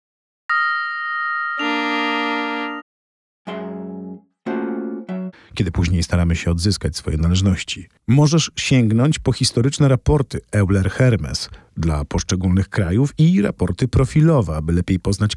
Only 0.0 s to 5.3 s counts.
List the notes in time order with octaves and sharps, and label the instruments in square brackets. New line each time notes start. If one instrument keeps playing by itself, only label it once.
[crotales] D#6 F6 A#6
[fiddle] A#3 D4 [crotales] F7
[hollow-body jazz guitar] F#2 G#3 E5 C6
A3 A#3 C#4 F4 F#4 C5
F#3 E5